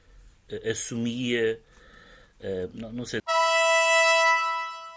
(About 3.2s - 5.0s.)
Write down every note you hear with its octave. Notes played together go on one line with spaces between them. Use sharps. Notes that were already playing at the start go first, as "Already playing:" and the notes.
E5 B5